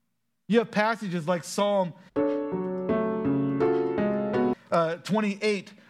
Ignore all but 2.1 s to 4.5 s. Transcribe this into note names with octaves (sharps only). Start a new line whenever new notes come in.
D4 A4 C#5
F#3
A3
C#3
F4 F#4 A4
G#3
B3 F#4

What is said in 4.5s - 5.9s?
uh, 28,